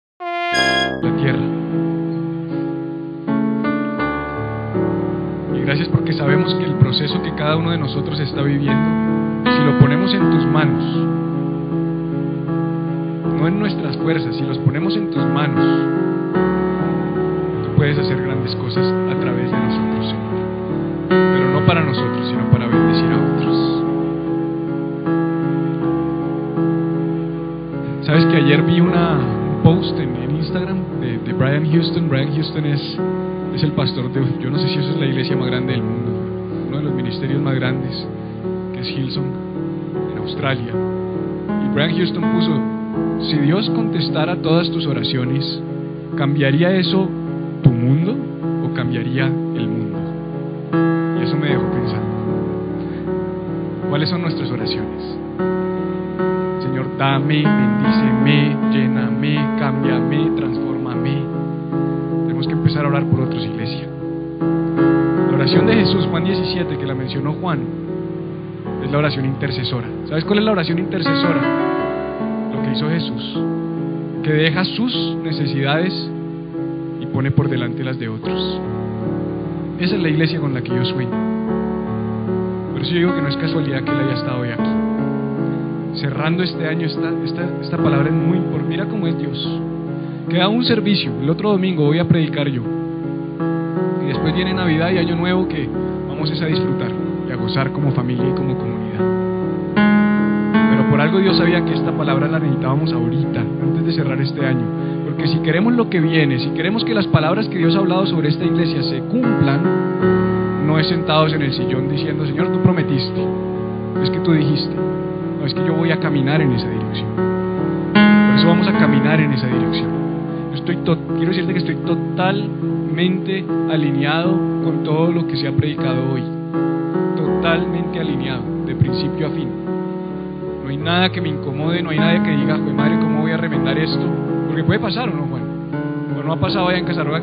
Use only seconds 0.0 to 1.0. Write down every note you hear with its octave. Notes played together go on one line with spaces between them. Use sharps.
F4
C2 G#6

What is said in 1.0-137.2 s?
la tierra. Y gracias porque sabemos que el proceso que cada uno de nosotros está viviendo, si lo ponemos en tus manos, no en nuestras fuerzas, si los ponemos en tus manos, hacer grandes cosas a través de nosotros, Señor. Pero no para nosotros, sino para bendecir a otros. Sabes que ayer vi una, un post en, en Instagram de, de, Brian Houston. Brian Houston es, es el pastor de, yo no sé si eso es la iglesia más grande del mundo, uno de los ministerios más grandes, que es Hillsong, en Australia. Y Brian Houston puso, si Dios contestara todas tus oraciones, ¿cambiaría eso Bendíceme, lléname, cámbiame, transfórmame. Tenemos que empezar a orar por otros, iglesia. La oración de Jesús, Juan 17, que la mencionó Juan, es la oración intercesora. ¿Sabes cuál es la oración intercesora? Lo que hizo Jesús, que deja sus necesidades y pone por delante las de otros. Esa es la iglesia con la que yo sueño. Por eso yo digo que no es casualidad que él haya estado aquí. Cerrando este año, esta, esta, esta palabra es muy importante. Mira cómo es Dios. Queda un servicio. El otro domingo voy a predicar yo. Y después viene Navidad y Año Nuevo que vamos a disfrutar y a gozar como familia y como comunidad. Pero por algo Dios sabía que esta palabra la necesitábamos ahorita, antes de cerrar este año. Porque si queremos lo que viene, si queremos que las palabras que Dios ha hablado sobre esta iglesia se cumplan, no es sentados en el sillón diciendo, Señor, tú prometiste, es que tú dijiste, no es que yo voy a caminar en esa dirección. Por eso vamos a caminar en esa dirección. Estoy quiero decirte que estoy totalmente alineado con todo lo que se ha predicado hoy. Totalmente alineado, de principio a fin. No hay nada que me incomode, no hay nada que diga, madre, ¿cómo voy a remendar esto? Porque puede pasar o no, Juan. O no ha pasado allá en Casaroga